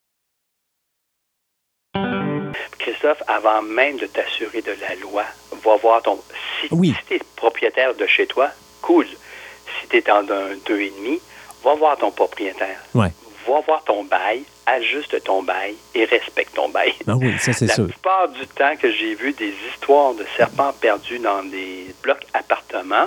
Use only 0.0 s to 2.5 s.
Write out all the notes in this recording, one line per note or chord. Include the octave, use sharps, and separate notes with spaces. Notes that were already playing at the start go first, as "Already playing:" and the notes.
G3
B3
G3
D3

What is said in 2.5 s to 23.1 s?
Christophe, avant même de t'assurer de la loi, va voir ton. Si, oui. si tu es propriétaire de chez toi, cool. Si tu es dans un 2,5, va voir ton propriétaire. Ouais. Va voir ton bail, ajuste ton bail et respecte ton bail. Ah oui, ça c'est La sûr. plupart du temps que j'ai vu des histoires de serpents perdus dans des blocs appartements,